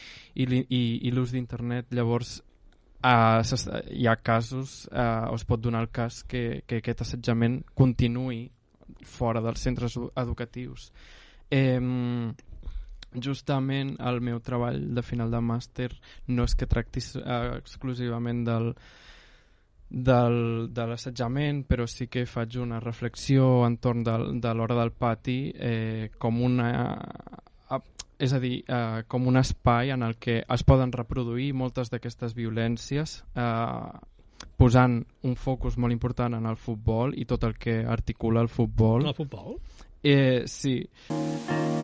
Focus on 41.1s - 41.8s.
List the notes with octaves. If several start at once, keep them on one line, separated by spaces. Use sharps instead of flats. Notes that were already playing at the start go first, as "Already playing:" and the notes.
Already playing: D#3 A#3 C#4 F4
D#3 A#3 C#4 F4